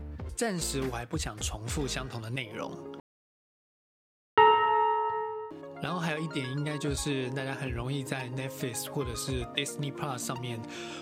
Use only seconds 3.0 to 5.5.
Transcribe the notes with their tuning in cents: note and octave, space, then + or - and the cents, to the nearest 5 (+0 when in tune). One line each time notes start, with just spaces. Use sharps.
A4 -30 A#5 +0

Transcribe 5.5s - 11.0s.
然后还有一点，应该就是大家很容易在 Netflix 或者是 Disney Plus 上面